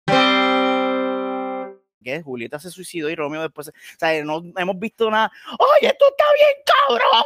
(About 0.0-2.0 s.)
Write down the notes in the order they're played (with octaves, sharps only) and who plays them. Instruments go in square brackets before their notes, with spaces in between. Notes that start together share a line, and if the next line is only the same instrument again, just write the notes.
[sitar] G3 C4